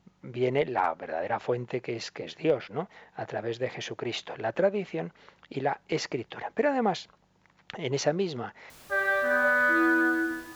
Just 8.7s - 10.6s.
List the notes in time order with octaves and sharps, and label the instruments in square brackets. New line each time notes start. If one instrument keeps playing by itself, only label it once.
[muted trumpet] G4 [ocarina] D5
[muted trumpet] B3
[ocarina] E4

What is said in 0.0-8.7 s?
viene la verdadera fuente que es, que es Dios, ¿no? A través de Jesucristo, la tradición y la escritura. Pero además, en esa misma